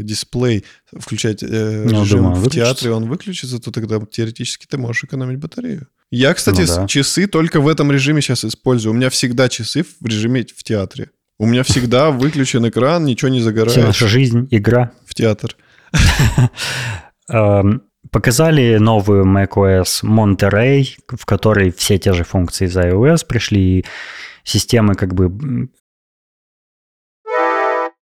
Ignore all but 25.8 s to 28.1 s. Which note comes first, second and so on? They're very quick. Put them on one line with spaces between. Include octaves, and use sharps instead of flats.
A4 B4 D#5 G4 E4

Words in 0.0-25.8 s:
дисплей, включать э, Ну, режим думаю, в выключится. театре, он выключится, то тогда теоретически ты можешь экономить батарею. Я, кстати, Ну да. часы только в этом режиме сейчас использую. У меня всегда часы в режиме в театре. У меня всегда выключен экран, ничего не Вся загорает наша жизнь, игра. в театр. Эм, Показали новую macOS Monterey, в которой все те же функции из iOS пришли, системы как бы